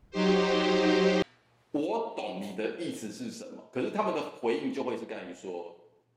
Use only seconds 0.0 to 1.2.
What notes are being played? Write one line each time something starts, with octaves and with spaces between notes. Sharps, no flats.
F#3 D#4 G4 C5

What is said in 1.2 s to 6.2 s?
我懂你的意思是什么，可是他们的回应就会是在于说，